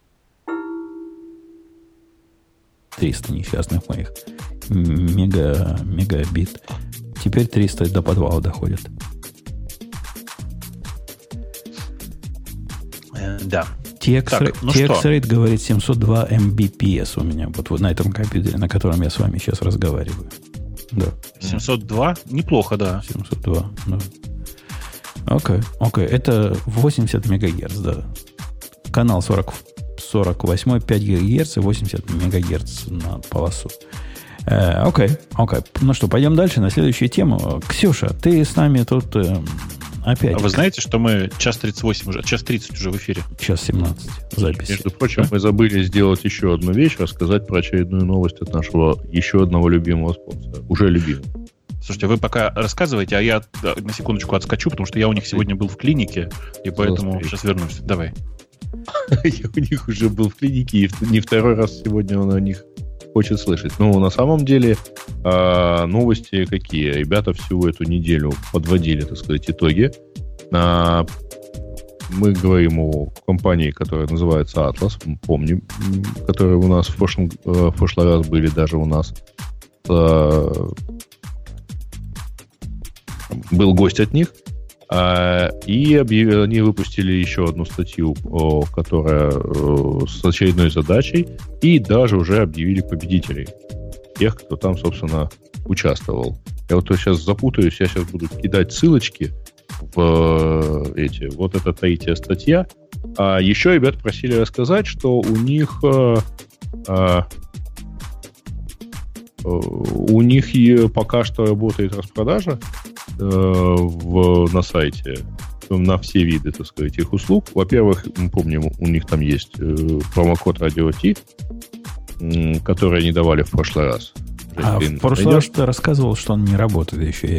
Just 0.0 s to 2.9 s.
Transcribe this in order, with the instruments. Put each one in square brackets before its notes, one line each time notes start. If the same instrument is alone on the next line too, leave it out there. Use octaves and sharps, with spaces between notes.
[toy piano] D#4 E4 G4 B4 E6